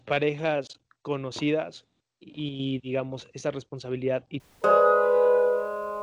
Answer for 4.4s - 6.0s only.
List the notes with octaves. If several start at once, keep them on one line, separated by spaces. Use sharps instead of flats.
G#3 B4 C5 D5 G#5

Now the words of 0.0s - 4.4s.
parejas conocidas y digamos esa responsabilidad y